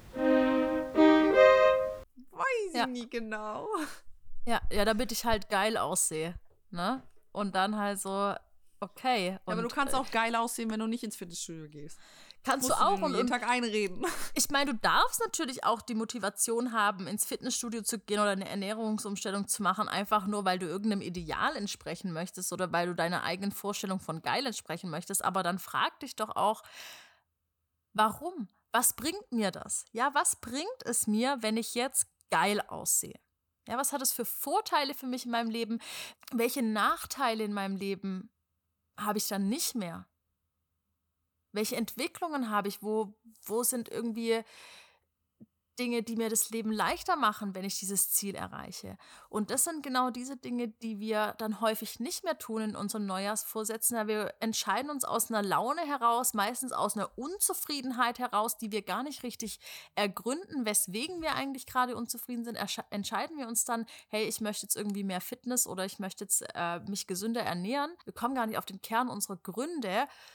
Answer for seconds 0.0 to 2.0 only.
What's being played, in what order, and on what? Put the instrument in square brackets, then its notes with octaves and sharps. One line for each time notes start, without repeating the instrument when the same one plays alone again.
[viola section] C4 D#4
D#4 G4
C5 D#5